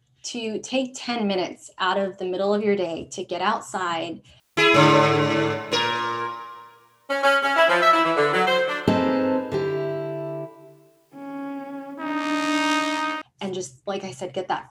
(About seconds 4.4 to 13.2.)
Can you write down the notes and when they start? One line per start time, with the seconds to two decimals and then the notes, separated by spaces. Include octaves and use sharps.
4.57 E4 G#4
4.74 G#2 D3
5.72 A#2 A#4
7.10 C#4
7.24 C#4
7.43 C#4
7.56 E4
7.69 F3
7.82 E5
7.93 E4
8.05 E3
8.17 D3
8.33 F#3
8.46 C5
8.68 D4
8.87 C4 D#4 G#4 A4 B4 C5
9.52 D3 E4 G4
11.15 C#4
12.00 D4 D#4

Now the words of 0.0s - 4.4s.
to take 10 minutes out of the middle of your day to get outside